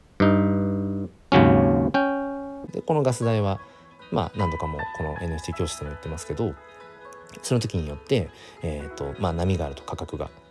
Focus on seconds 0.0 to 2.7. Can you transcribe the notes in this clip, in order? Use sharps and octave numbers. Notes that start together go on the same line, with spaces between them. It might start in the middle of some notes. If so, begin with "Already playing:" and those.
G2 D#4
G#1 D#2 C#3 F#3 C#4
C#4 G5